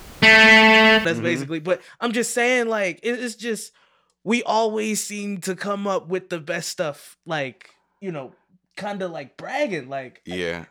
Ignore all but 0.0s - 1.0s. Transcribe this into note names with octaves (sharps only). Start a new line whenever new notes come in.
A3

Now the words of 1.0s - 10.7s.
That's Mhm. basically. But I'm just saying, like, it, it's just we always seem to come up with the best stuff. Like, you know, kind of like bragging. Like, Yeah.